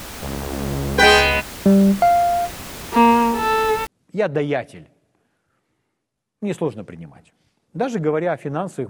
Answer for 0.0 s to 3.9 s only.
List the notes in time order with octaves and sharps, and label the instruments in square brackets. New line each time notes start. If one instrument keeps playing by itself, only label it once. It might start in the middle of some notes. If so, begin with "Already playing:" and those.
[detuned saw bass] C#2
[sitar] G#3 B3 B4 [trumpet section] G5
[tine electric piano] G3
F5
[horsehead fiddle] A#3
A4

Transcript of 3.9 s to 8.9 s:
Я даятель. Мне сложно принимать. Даже говоря о финансовых,